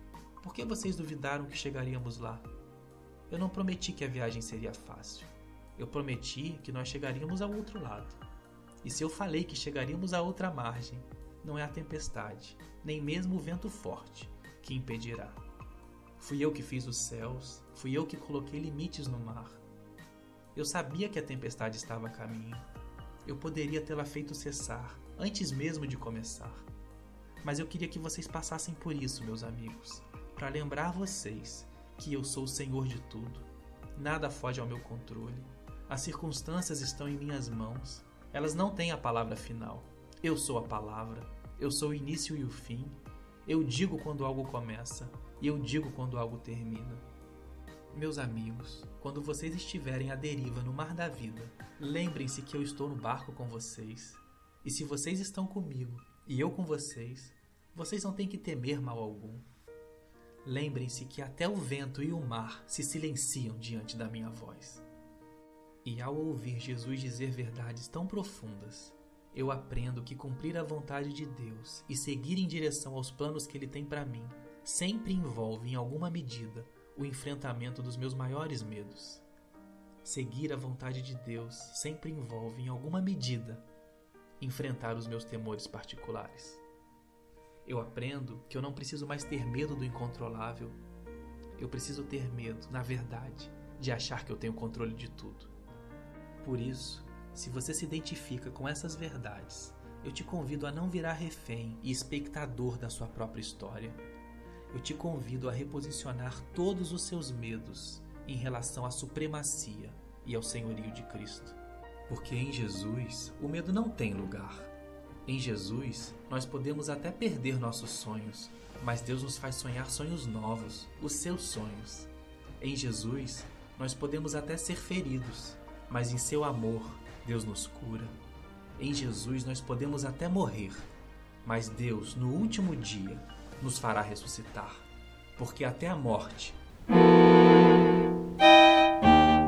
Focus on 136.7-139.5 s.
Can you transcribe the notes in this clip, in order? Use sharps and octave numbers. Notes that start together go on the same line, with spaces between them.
F3 B3 E4 F#4 A4 A#4
E4 D#5 G5
D#2 G4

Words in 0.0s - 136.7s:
Por que vocês duvidaram que chegaríamos lá? Eu não prometi que a viagem seria fácil. Eu prometi que nós chegaríamos ao outro lado. E se eu falei que chegaríamos à outra margem, não é a tempestade, nem mesmo o vento forte, que impedirá. Fui eu que fiz os céus, fui eu que coloquei limites no mar. Eu sabia que a tempestade estava a caminho. eu poderia tê-la feito cessar antes mesmo de começar. Mas eu queria que vocês passassem por isso, meus amigos, para lembrar vocês que eu sou o Senhor de tudo. Nada foge ao meu controle. As circunstâncias estão em minhas mãos. Elas não têm a palavra final. Eu sou a palavra. Eu sou o início e o fim. Eu digo quando algo começa e eu digo quando algo termina. Meus amigos, quando vocês estiverem à deriva no mar da vida, lembrem-se que eu estou no barco com vocês. E se vocês estão comigo e eu com vocês, vocês não têm que temer mal algum. Lembrem-se que até o vento e o mar se silenciam diante da minha voz. E ao ouvir Jesus dizer verdades tão profundas, eu aprendo que cumprir a vontade de Deus e seguir em direção aos planos que Ele tem para mim sempre envolve, em alguma medida, o enfrentamento dos meus maiores medos. Seguir a vontade de Deus sempre envolve, em alguma medida, enfrentar os meus temores particulares. Eu aprendo que eu não preciso mais ter medo do incontrolável. Eu preciso ter medo, na verdade, de achar que eu tenho controle de tudo. Por isso, se você se identifica com essas verdades, eu te convido a não virar refém e espectador da sua própria história. Eu te convido a reposicionar todos os seus medos em relação à supremacia e ao senhorio de Cristo. Porque em Jesus o medo não tem lugar. Em Jesus nós podemos até perder nossos sonhos, mas Deus nos faz sonhar sonhos novos, os seus sonhos. Em Jesus nós podemos até ser feridos, mas em seu amor Deus nos cura. Em Jesus nós podemos até morrer, mas Deus, no último dia, nos fará ressuscitar, porque até a morte